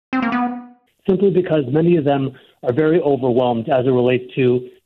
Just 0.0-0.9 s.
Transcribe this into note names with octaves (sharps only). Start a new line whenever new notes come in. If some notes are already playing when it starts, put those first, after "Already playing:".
C4
A#3
B3